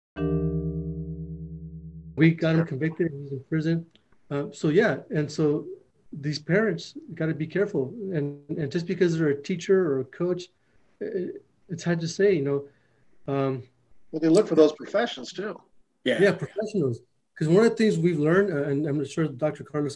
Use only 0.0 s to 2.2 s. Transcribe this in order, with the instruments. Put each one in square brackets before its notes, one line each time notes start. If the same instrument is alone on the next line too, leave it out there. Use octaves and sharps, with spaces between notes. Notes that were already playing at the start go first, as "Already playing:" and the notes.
[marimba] D2 D#3 E3 D4 G4 A#4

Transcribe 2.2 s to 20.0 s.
we got him convicted. He's in prison. Uh, so yeah, and so these parents got to be careful. And and just because they're a teacher or a coach, it, it's hard to say. You know. Um, well, they look for those professions too. Yeah. Yeah, professionals. Because one of the things we've learned, uh, and I'm sure Dr. Carlos